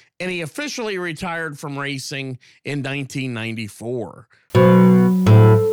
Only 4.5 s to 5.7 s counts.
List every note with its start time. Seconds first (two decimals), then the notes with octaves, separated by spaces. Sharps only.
4.55 B2 F#3
5.27 A2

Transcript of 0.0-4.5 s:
and he officially retired from racing in 1994.